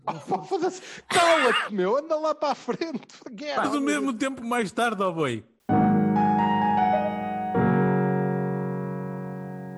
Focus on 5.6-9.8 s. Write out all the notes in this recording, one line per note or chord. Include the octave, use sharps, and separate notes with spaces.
G#2 D#3 F#3 A#3 F#5
G#5
A#5
G#5
F#5
D#5
C#3 F#3 A#3